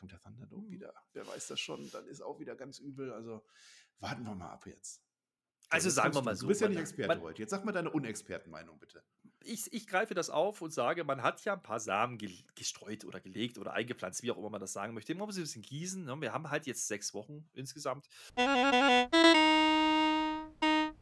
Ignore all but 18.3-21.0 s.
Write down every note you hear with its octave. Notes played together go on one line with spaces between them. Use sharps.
B3
C#4
B3
C#4
B3
C#4
B3
E4
E4
D#4
D#4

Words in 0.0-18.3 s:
kommt der Thunderdome wieder. Wer weiß das schon, dann ist auch wieder ganz übel. Also warten wir mal ab jetzt. Also sagen wir mal so. Du bist ja nicht Experte man, heute. Jetzt sag mal deine Unexpertenmeinung bitte. Ich, ich, greife das auf und sage, man hat ja ein paar Samen ge gestreut oder gelegt oder eingepflanzt, wie auch immer man das sagen möchte. Immer ein bisschen gießen. Ne? Wir haben halt jetzt sechs Wochen insgesamt